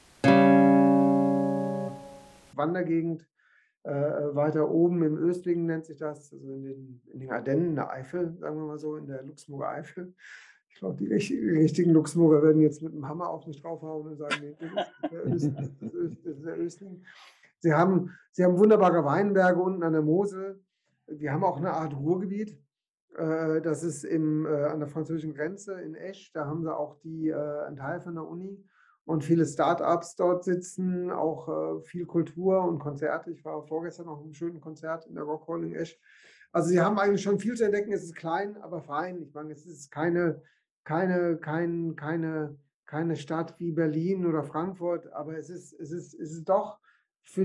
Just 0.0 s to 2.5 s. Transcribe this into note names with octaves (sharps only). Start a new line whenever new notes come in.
C#3 G3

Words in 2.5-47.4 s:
Wandergegend. Äh, weiter oben im Östlichen nennt sich das, also in den, in den Ardennen, in der Eifel, sagen wir mal so, in der Luxemburger Eifel. Ich glaube, die richtigen Luxemburger werden jetzt mit dem Hammer auf mich draufhauen und sagen, nee, das ist der Östling. Sie haben, sie haben wunderbare Weinberge unten an der Mosel. Wir haben auch eine Art Ruhrgebiet. Äh, das ist im, äh, an der französischen Grenze in Esch. Da haben sie auch die, äh, einen Teil von der Uni und viele Start-ups dort sitzen, auch äh, viel Kultur und Konzerte. Ich war vorgestern noch im schönen Konzert in der Rock Hall in Esch. Also sie haben eigentlich schon viel zu entdecken. Es ist klein, aber fein. Ich meine, es ist keine, keine, kein, keine, keine Stadt wie Berlin oder Frankfurt, aber es ist, es ist, es ist doch für